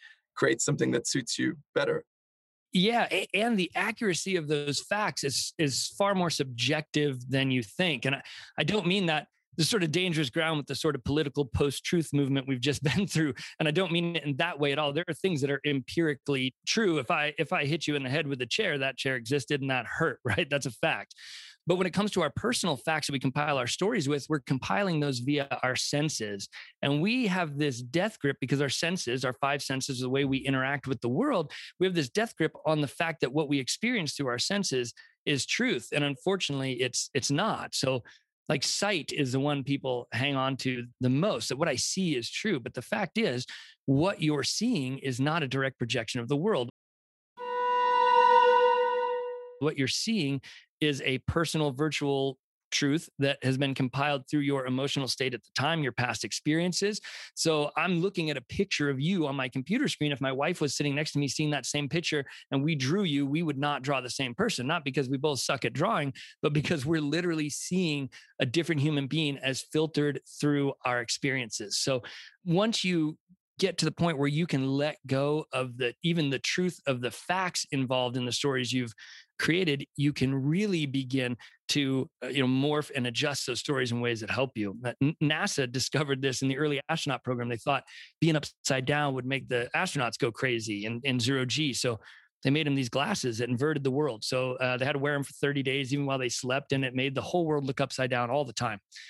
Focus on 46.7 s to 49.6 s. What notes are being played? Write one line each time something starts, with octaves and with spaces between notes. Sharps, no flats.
B4 A#5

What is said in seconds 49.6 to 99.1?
What you're seeing is a personal virtual truth that has been compiled through your emotional state at the time, your past experiences. So I'm looking at a picture of you on my computer screen. If my wife was sitting next to me seeing that same picture and we drew you, we would not draw the same person, not because we both suck at drawing, but because we're literally seeing a different human being as filtered through our experiences. So once you get to the point where you can let go of the even the truth of the facts involved in the stories you've created, you can really begin to uh, you know morph and adjust those stories in ways that help you. NASA discovered this in the early astronaut program. They thought being upside down would make the astronauts go crazy in, in zero G. So they made them these glasses that inverted the world. So uh, they had to wear them for 30 days, even while they slept, and it made the whole world look upside down all the time.